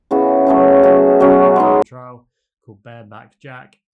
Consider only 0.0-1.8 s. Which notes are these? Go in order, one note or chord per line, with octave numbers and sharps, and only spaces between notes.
C#3 E3 B3 F#4
F#3 A3 C#4 G#4
F#3 C#4 F#4
B2 F#3 C#4
G#3 B3 D#4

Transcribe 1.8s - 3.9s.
Trial called Bareback Jack.